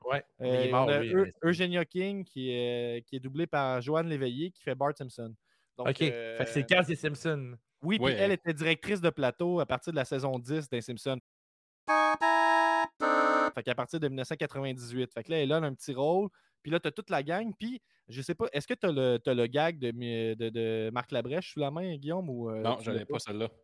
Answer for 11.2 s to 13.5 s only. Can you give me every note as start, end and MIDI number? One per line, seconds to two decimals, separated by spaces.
11.88 12.14 63
11.88 12.14 80
11.88 12.14 85
12.22 12.84 64
12.22 12.84 80
12.22 12.84 82
13.01 13.48 60
13.01 13.48 62
13.01 13.48 63
13.01 13.48 69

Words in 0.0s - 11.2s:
Ouais, Euh, il est mort, on a King, qui est, qui est doublé par Joanne Léveillé, qui fait Bart Simpson. Donc, Ok, euh, c'est Cass et Simpson. oui, puis Ouais. elle était directrice de plateau à partir de la saison 10 des Simpsons.